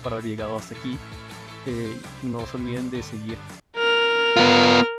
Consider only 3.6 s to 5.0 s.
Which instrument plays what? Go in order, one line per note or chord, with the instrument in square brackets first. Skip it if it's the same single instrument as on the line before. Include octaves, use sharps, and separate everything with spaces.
[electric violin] A#4 F6
[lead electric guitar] B3 F4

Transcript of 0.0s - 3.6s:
por haber llegado hasta aquí. Eh, no se olviden de seguir,